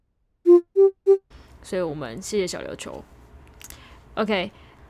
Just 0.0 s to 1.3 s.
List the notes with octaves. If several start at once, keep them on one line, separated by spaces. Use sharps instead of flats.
F4
G4
G4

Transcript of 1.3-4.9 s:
所以我们谢谢小琉球。OK。